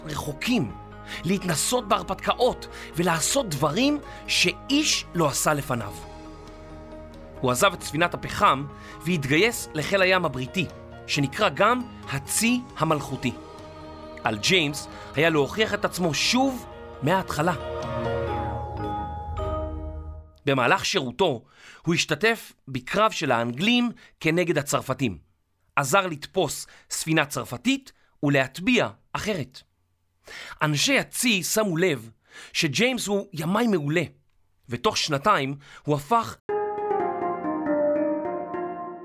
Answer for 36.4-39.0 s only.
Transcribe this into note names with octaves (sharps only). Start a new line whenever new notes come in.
G#4
G#4
G4
F4
F4
D#4
D4
D#4
F4
F4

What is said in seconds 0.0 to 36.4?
רחוקים, להתנסות בהרפתקאות ולעשות דברים שאיש לא עשה לפניו. הוא עזב את ספינת הפחם והתגייס לחיל הים הבריטי, שנקרא גם הצי המלכותי. על ג'יימס היה להוכיח את עצמו שוב מההתחלה. במהלך שירותו הוא השתתף בקרב של האנגלים כנגד הצרפתים. עזר לתפוס ספינה צרפתית ולהטביע אחרת. אנשי הצי שמו לב שג'יימס הוא ימאי מעולה, ותוך שנתיים הוא הפך